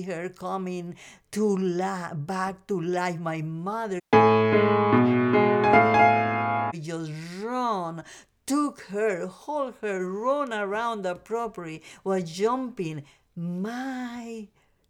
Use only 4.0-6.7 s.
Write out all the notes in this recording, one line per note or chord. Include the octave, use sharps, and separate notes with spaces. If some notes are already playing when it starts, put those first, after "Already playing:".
A2 G#5
G#3
B2
G#3
G#5
A2 F5
G#5
F5